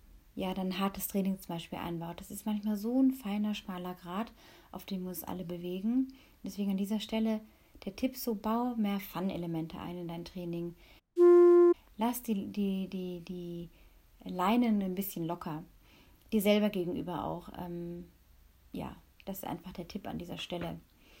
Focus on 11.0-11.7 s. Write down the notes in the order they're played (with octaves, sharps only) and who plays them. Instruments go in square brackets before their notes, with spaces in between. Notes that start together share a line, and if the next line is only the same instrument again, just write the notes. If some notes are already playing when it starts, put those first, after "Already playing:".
[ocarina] F4